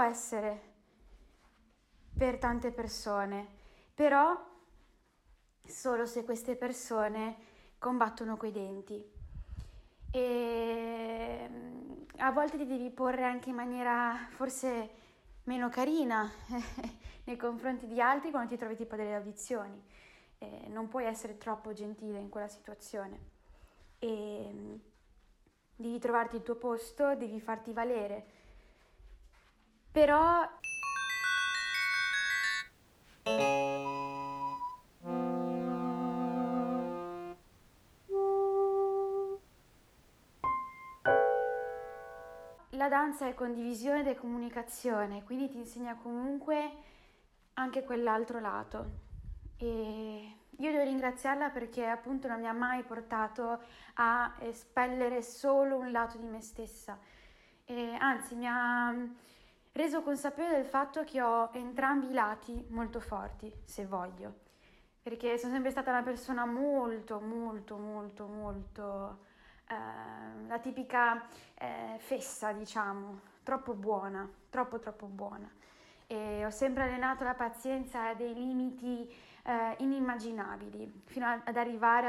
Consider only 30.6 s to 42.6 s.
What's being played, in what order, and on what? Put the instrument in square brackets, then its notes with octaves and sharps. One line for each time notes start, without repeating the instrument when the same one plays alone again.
[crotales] E7
C#6
G6
B6
F#6
G6
A#6
C#7
G6
G#6
B6
A6
[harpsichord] A3 [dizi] C#5
[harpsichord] C#3 G#4
[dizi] B5
[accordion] F3 [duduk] B3
[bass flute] G4
[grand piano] C6
A4 B4 C#5 E5 G5 F#6